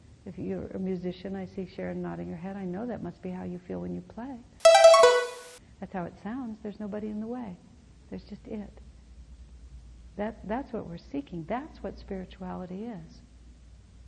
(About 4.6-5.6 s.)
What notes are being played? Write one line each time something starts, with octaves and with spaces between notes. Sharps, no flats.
E5
G5
E5
C#6
B4